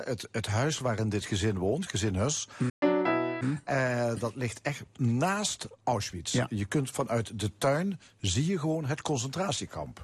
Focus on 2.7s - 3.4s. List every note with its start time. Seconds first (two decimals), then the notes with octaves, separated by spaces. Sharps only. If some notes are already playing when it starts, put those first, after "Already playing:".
2.82 F#3 D4
3.05 B2 E4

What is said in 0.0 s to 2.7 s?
Het, het huis waarin dit gezin woont, gezin Hus,